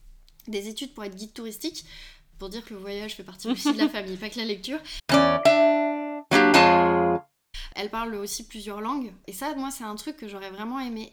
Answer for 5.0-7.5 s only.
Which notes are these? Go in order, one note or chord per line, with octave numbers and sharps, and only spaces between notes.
E2 C#4 D5
D4 E5
F#3 A#3 D4 G4
F2 G#3 F4 G#4 C#5 A5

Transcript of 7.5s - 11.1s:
Elle parle aussi plusieurs langues. Et ça, moi, c'est un truc que j'aurais vraiment aimé.